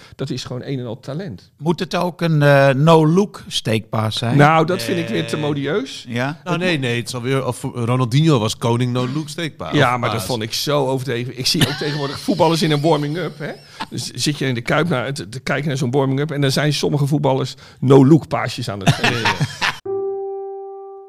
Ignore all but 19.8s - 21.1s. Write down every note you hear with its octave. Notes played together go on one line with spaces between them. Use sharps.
G4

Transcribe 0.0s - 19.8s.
Dat is gewoon een en al talent. Moet het ook een eh, no-look steekpaas zijn? Nou, dat vind ik weer te modieus. Ja? Nou nee, nee, het is alweer, of Ronaldinho was koning no-look steekpaas. Ja, maar dat vond ik zo overdreven. Ik zie ook tegenwoordig voetballers in een warming-up. Hè? Dus zit je in de kuip naar, te, te kijken naar zo'n warming-up... en dan zijn sommige voetballers no-look paasjes aan het geven.